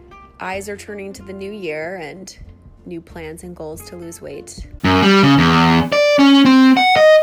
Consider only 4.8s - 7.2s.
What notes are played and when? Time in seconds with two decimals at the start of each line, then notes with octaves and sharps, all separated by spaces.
4.84 F#2
5.02 G3
5.23 C#3
5.38 E2
5.92 D5
6.19 C#4
6.45 C4
6.77 F#5
6.96 D#5